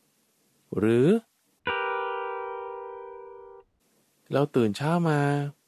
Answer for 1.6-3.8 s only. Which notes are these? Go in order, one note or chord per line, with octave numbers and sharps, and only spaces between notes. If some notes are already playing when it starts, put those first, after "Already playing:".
G4 A#4 B4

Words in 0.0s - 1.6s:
หรือ